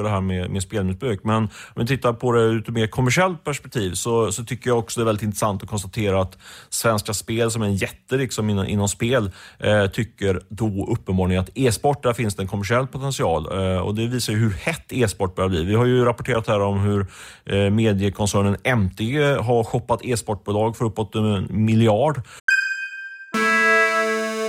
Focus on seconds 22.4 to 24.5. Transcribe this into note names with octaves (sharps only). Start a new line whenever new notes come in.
G6 D#7
A3 E4